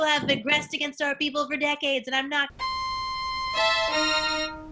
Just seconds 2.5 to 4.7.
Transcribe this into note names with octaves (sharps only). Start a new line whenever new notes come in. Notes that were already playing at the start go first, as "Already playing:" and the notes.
C6
E5 A5
D#4 F6 A#6